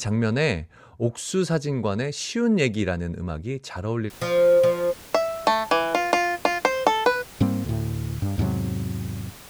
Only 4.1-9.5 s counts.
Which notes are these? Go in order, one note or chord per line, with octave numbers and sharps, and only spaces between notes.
F3
F3
E5
A3
E3
F4
F4
F4
C5
A4
B4
G#2 G3 A#3 C4
D2 A2
G2
E2 G#2 C3 F#3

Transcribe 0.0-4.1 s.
장면에 옥수 사진관의 쉬운 얘기라는 음악이 잘 어울릴